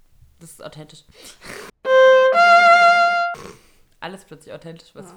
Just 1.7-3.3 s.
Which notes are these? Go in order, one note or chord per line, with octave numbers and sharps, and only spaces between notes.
C5
F5